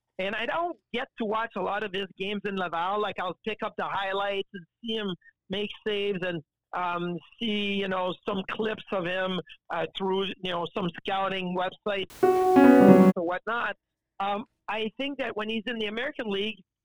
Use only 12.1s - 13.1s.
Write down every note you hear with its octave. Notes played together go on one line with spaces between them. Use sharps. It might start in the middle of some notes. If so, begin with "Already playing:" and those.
F#4
C#4
B3
G3
F#3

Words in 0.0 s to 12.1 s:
and I don't get to watch a lot of his games in Laval. Like I'll pick up the highlights and see him make saves and um, see you know some clips of him uh, through you know some scouting websites